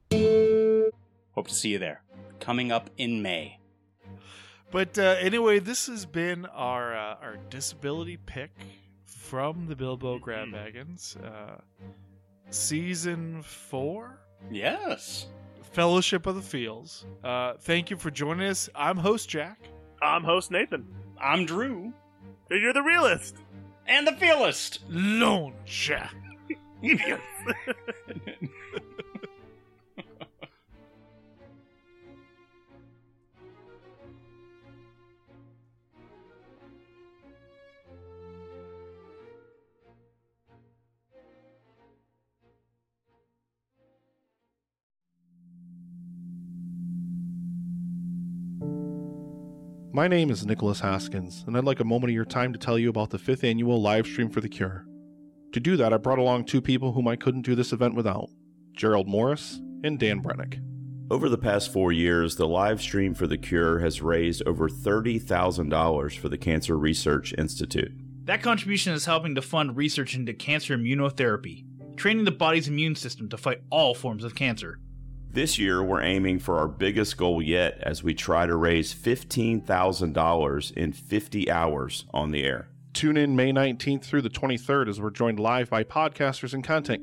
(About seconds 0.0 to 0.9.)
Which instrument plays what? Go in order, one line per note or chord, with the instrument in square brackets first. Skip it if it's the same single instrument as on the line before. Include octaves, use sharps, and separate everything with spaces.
[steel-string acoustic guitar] A3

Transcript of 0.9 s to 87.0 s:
Hope to see you there. Coming up in May. But uh, anyway, this has been our uh, our disability pick from the Bilbo Grab Wagons, uh, season four, Yes. Fellowship of the Fields. Uh, thank you for joining us. I'm host Jack. I'm host Nathan, I'm Drew. and you're the realist. And the feelist. Lone Jack. Idiots. My name is Nicholas Haskins, and I'd like a moment of your time to tell you about the fifth annual live stream for the cure. To do that, I brought along two people whom I couldn't do this event without Gerald Morris and Dan Brennick. Over the past four years, the live stream for the cure has raised over $30,000 for the Cancer Research Institute. That contribution is helping to fund research into cancer immunotherapy, training the body's immune system to fight all forms of cancer. This year, we're aiming for our biggest goal yet as we try to raise $15,000 in 50 hours on the air. Tune in May 19th through the 23rd as we're joined live by podcasters and content